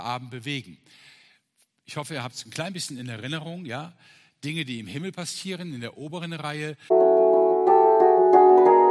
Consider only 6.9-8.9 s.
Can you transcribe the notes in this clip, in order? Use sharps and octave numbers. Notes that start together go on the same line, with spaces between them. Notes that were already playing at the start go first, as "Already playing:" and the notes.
Already playing: F#3 A3 E4 F#4
C#4
A3
E4
F#3
C#4 G4 A4
A3
E4 F#4 G#4
F#3
D4 F#4 G#4
B3
B4
G#3 G#4 A#4